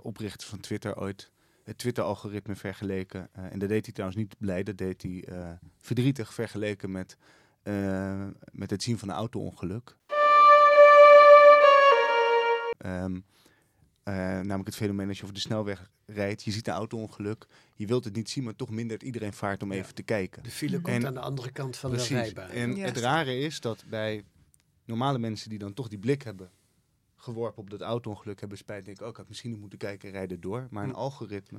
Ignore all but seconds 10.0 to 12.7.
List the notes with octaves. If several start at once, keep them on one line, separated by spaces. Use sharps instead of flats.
D5
D5
C#5
A#4